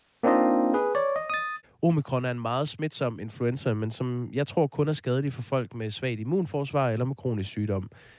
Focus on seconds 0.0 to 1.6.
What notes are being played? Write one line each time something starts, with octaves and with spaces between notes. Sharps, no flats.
A#3 C4 D4 D#4 F4 D#5
G#4 B4
C#5 D5
D#5
D#6 A6